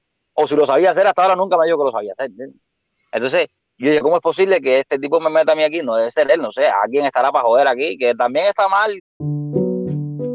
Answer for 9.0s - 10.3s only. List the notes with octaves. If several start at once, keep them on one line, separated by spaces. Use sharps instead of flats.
D3
F#3 B3
D3
B3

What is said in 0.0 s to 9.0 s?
O si lo sabía hacer, hasta ahora nunca me dijo que lo sabía hacer. ¿entiendes? Entonces, yo dije, ¿cómo es posible que este tipo me meta a mí aquí? No debe ser él, no sé, alguien estará para joder aquí, que también está mal,